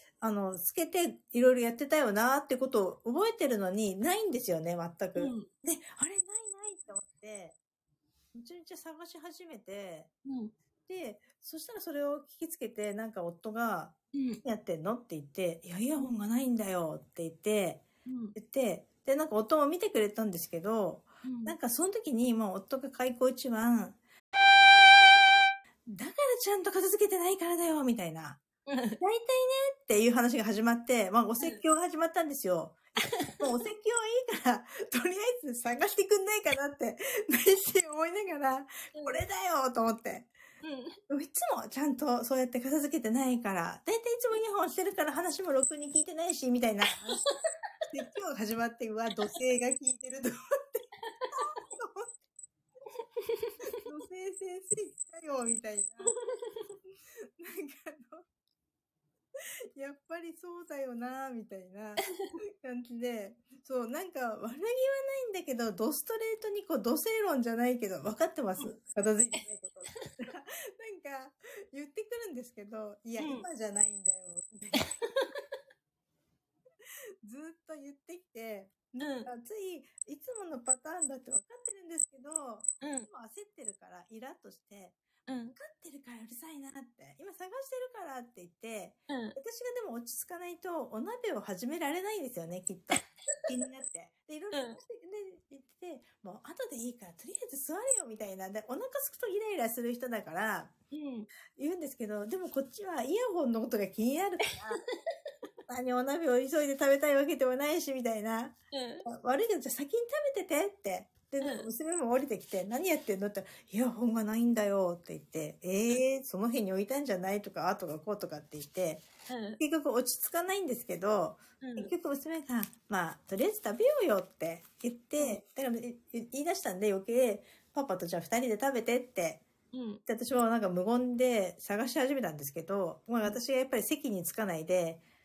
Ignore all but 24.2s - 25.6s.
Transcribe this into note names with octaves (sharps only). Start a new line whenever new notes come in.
G5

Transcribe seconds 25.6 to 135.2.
だからちゃんと片付けてないからだよ、みたいな。大体ねっていう話が始まって、まあお説教が始まったんですよ。もうお説教はいいから、とりあえず探してくんないかなって、内心思いながら、これだよと思って。うん。いつもちゃんとそうやって片付けてないから、だいたいいつもイヤホンしてるから話もろくに聞いてないし、みたいな。で、今日始まって、うわ、土星が聞いてると思って。土星先生来たよ、みたいな。なんかあの、やっぱりそうだよな、みたいな感じで、そう、なんか悪気はないんだけど、ドストレートにこう、土星論じゃないけど、分かってます？片付いてないこと。なんか、言ってくるんですけど、いや、うん今じゃないんだよ。ずーっと言ってきて、うん。あつい、いつものパターンだって分かってるんですけど、うん。今焦ってるから、イラッとして、うん。分かってるからうるさいなって、今探してるからって言って、うん。私がでも落ち着かないと、お鍋を始められないんですよね、きっと。気になって。で、いろいろうんで言ってて、もう後でいいから、とりあえず座れよ、みたいな。で、お腹すくとイライラする人だから、うん。言うんですけど、でもこっちはイヤホンのことが気になるから、何お鍋を急いで食べたいわけでもないし、みたいな。うん。悪いけど、じゃあ先に食べててって。で、うん。娘も降りてきて、何やってんの？って言ったら、イヤホンがないんだよって言って、ええー、その辺に置いたんじゃない？とか、あとかこうとかって言って、うん。結局落ち着かないんですけど、うん。結局娘が、まあ、とりあえず食べようよって言って、だからい言い出したんで余計、パパとじゃあ二人で食べてって、うん。で私もなんか無言で探し始めたんですけど、まあ私がやっぱり席に着かないで、